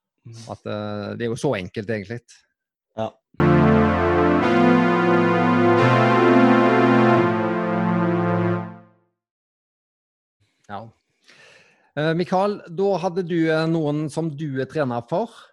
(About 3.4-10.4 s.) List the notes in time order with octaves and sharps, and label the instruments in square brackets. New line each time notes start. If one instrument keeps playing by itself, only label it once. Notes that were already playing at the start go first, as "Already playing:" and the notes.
Already playing: [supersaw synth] F2 D3 F3 A3
A2 F3 B3 F4
B2 A3 C4 F4
A2 F3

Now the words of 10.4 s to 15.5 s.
Ja. Eh, Mikael, da hadde du eh, noen som du er trener for.